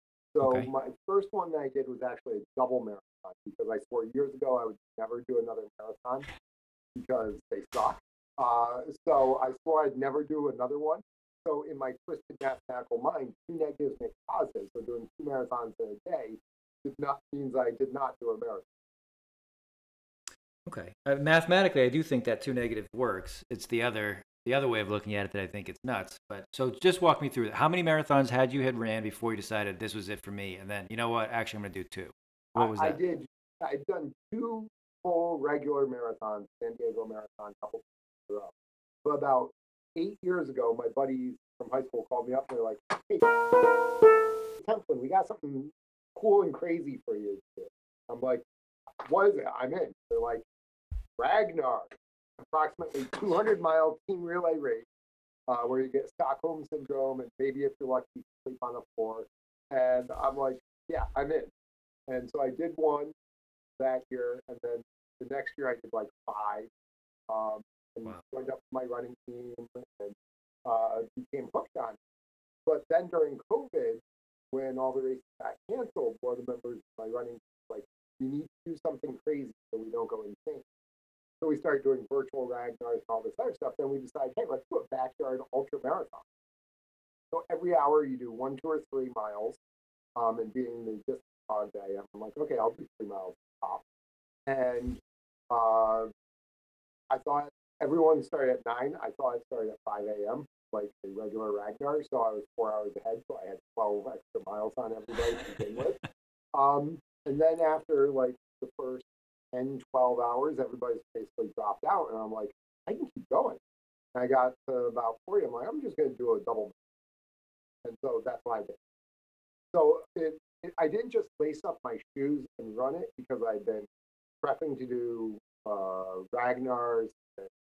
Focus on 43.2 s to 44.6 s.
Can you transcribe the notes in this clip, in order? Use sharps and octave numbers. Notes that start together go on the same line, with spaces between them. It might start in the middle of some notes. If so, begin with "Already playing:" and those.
A#4
B4
A#4
A4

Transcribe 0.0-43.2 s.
So Okay. my first one that I did was actually a double marathon because I swore years ago I would never do another marathon because they suck. Uh, so I swore I'd never do another one. so in my twisted mathematical mind, two negatives make positives. So doing two marathons in a day did not means I did not do a marathon. Okay. Uh, mathematically, I do think that two negative works. It's the other the other way of looking at it that I think it's nuts. But so just walk me through it. How many marathons had you had ran before you decided this was it for me? And then you know what? Actually, I'm going to do two. What was I, that? I did. I'd done two full regular marathons, San Diego Marathon, a couple in a row. But about eight years ago, my buddies from high school called me up and they're like, "Hey,